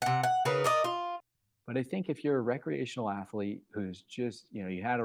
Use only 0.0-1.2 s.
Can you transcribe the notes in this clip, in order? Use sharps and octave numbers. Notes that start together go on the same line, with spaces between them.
C3 F#5
F#5
C#3 D#4 A#4 B4
A#4 D5 D#5
F4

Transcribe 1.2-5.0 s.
but I think if you're a recreational athlete who's just, you know, you had a